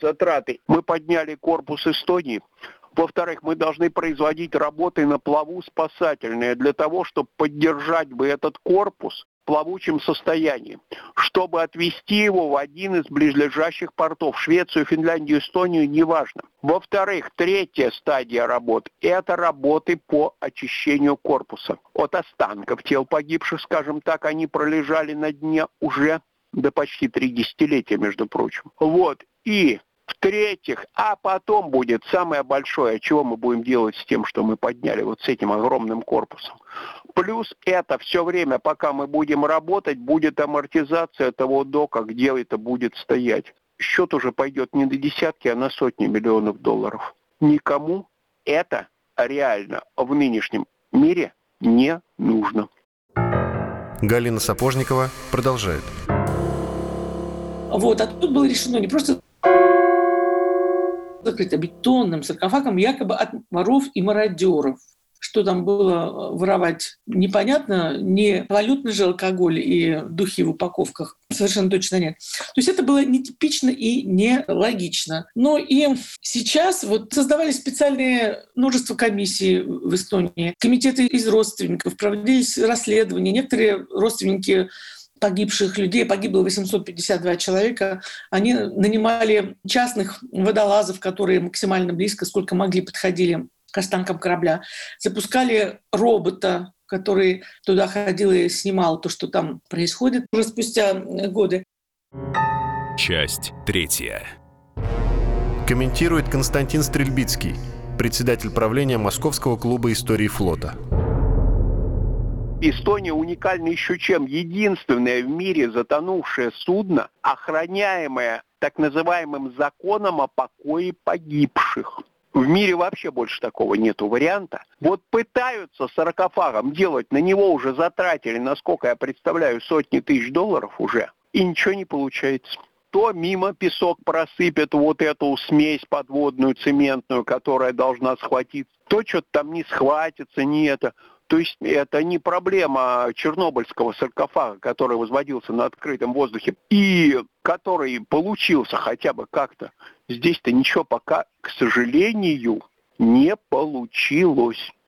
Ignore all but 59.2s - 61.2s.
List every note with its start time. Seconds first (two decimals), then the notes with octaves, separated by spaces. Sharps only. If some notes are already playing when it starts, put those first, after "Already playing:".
59.43 F4 F#4 C#5 F5 F#5 C#6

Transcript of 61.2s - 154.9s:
закрыть, а бетонным саркофагом якобы от воров и мародеров. Что там было воровать, непонятно. Не валютный же алкоголь и духи в упаковках. Совершенно точно нет. То есть это было нетипично и нелогично. Но и сейчас вот создавались специальные множество комиссий в Эстонии. Комитеты из родственников, проводились расследования. Некоторые родственники погибших людей, погибло 852 человека, они нанимали частных водолазов, которые максимально близко, сколько могли, подходили к останкам корабля, запускали робота, который туда ходил и снимал то, что там происходит уже спустя годы. Часть третья. Комментирует Константин Стрельбицкий, председатель правления Московского клуба истории флота. Эстония уникальна еще чем? Единственное в мире затонувшее судно, охраняемое так называемым законом о покое погибших. В мире вообще больше такого нету варианта. Вот пытаются саркофагом делать, на него уже затратили, насколько я представляю, сотни тысяч долларов уже, и ничего не получается то мимо песок просыпет вот эту смесь подводную цементную, которая должна схватиться, то что-то там не схватится, не это. То есть это не проблема чернобыльского саркофага, который возводился на открытом воздухе и который получился хотя бы как-то. Здесь-то ничего пока, к сожалению, не получилось.